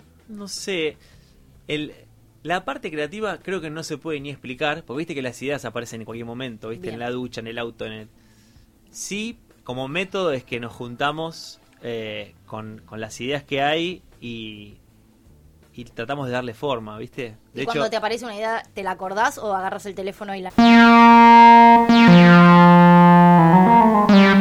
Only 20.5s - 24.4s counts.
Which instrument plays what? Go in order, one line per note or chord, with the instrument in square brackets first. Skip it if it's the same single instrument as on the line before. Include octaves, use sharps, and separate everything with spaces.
[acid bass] A#3
A#3
F3
E3
F#3
A#3
A3
G#3
G#3
G3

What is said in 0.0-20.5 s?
No sé. El, la parte creativa creo que no se puede ni explicar, porque viste que las ideas aparecen en cualquier momento, viste, Bien. en la ducha, en el auto, en el... Sí, como método es que nos juntamos eh, con, con las ideas que hay y, y tratamos de darle forma, viste. y cuando te aparece una idea, ¿te la acordás o agarras el teléfono y la